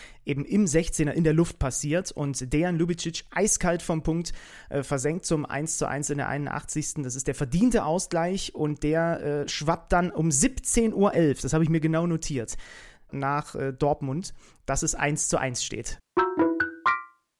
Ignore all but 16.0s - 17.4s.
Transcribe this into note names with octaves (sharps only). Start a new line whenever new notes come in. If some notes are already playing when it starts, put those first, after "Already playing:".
F4 F#4 A#5 E6 G6
D#4 E4 B4
F#6 G6
C6 D6 F6 A#6 B6 D7